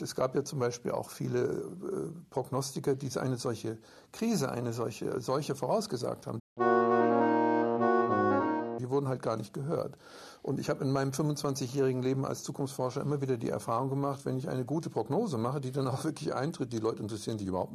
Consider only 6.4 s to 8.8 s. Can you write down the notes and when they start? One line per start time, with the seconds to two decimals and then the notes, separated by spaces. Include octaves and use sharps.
6.60 A#2 F#4
6.90 F#4
6.99 D#4
7.09 C#4
7.20 D#4
7.79 A#2 F#4
8.09 G#2 F#4
8.29 C#4
8.38 A#2 D#4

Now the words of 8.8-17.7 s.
Die wurden halt gar nicht gehört. Und ich habe in meinem 25-jährigen Leben als Zukunftsforscher immer wieder die Erfahrung gemacht, wenn ich eine gute Prognose mache, die dann auch wirklich eintritt, die Leute interessieren sich überhaupt